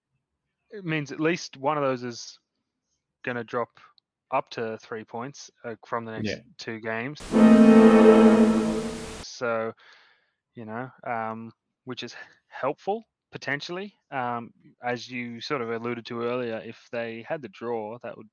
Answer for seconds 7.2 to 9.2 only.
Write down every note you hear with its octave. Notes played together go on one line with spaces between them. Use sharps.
E3 A3 A#3 C4 A4 D#5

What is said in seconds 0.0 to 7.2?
it means at least one of those is going to drop up to three points uh, from the next Yeah. two games.